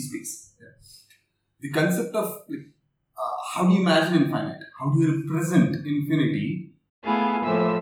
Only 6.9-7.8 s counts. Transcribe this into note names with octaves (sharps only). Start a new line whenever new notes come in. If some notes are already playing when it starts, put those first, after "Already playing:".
A3 B3 E4 G#4 F5
A2 F3 A#3 E5 E6